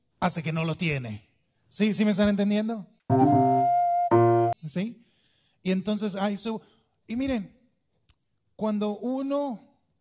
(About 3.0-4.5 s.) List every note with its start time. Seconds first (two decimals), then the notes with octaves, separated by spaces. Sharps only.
3.10 C3 F5
3.18 G5
3.21 D3 F5
3.32 C3
4.11 A#2 F5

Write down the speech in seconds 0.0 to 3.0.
hasta que no lo tiene. ¿Sí? ¿Sí me están entendiendo?